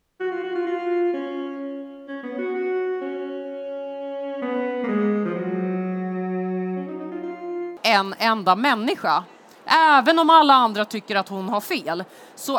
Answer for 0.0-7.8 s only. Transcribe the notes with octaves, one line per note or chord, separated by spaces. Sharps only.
F#4
F4
F#4
F4
F4
C#4
C#4
B3
F#4
F#4
C#4
B3
A#3
G#3
F3
F#3
C#4
D#4
D#4
F4
F4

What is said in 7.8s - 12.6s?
en enda människa. Även om alla andra tycker att hon har fel, så